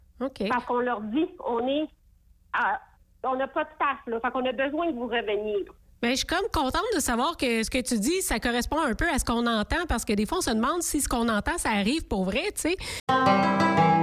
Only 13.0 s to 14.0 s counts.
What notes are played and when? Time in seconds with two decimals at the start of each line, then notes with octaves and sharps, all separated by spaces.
13.09 C4
13.26 G3
13.43 E4
13.60 E4
13.77 E3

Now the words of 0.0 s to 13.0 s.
Parce qu'on leur dit, on est on n'a pas de staff, là. Fait qu'on a besoin de vous revenir. Ben, je suis comme contente de savoir que ce que tu dis, ça correspond un peu à ce qu'on entend parce que des fois, on se demande si ce qu'on entend, ça arrive pour vrai, tu sais.